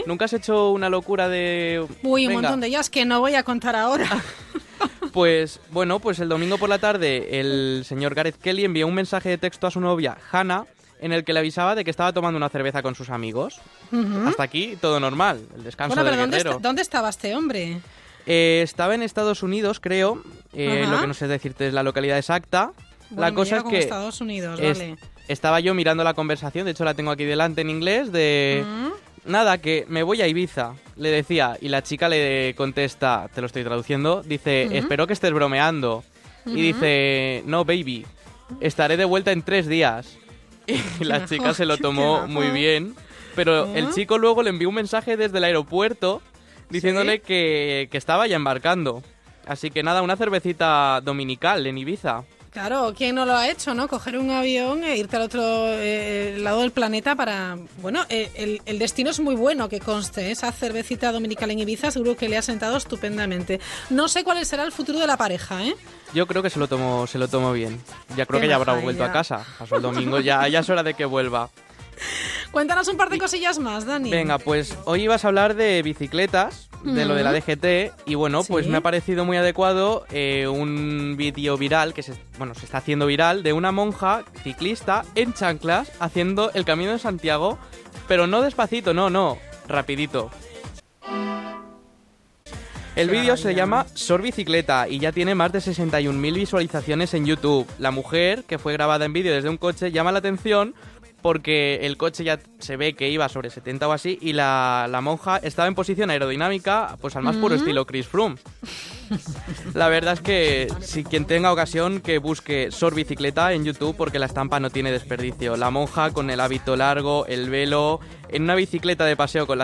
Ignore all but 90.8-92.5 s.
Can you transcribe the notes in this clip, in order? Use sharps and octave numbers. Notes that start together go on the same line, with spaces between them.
G#3 B3 E4 G4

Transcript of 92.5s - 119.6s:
El vídeo se llama Sor Bicicleta y ya tiene más de 61.000 visualizaciones en YouTube. La mujer, que fue grabada en vídeo desde un coche, llama la atención porque el coche ya se ve que iba sobre 70 o así y la, la monja estaba en posición aerodinámica, pues al más puro estilo Chris Froome. La verdad es que si quien tenga ocasión que busque Sor Bicicleta en YouTube porque la estampa no tiene desperdicio. La monja con el hábito largo, el velo, en una bicicleta de paseo con la